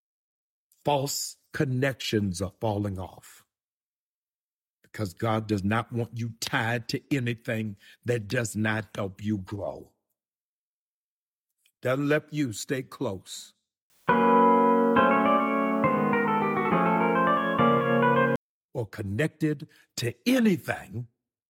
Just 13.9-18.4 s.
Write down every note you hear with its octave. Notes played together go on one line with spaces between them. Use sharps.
F#3 A#3 C#4 B4
F#3 A3 C#4 C5
C#5
D5
C#5
D#3 G#3 B3 C5
A#4
A4
G4
F#4
A4
F3 A3 C#4 G#4
A4
A#4
C5
D5
C#5
C#3 F3 A#3 C#4 D5
C#5
B4
C5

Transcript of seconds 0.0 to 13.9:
false connections are falling off. Because God does not want you tied to anything that does not help you grow. Doesn't let you stay close